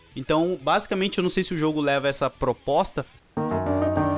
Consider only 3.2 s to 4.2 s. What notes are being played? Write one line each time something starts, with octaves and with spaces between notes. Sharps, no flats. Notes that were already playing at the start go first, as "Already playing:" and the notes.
D#3 A#3
F#2
F#2 D4
D#4
D#3 D4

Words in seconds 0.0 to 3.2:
Então, basicamente, eu não sei se o jogo leva essa proposta,